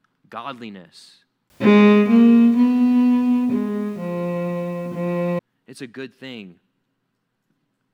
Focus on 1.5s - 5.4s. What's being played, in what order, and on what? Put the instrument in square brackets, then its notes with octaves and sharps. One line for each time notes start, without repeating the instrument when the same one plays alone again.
[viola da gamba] G#3
A#3
B3
G#3
F3
F3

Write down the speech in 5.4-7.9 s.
It's a good thing.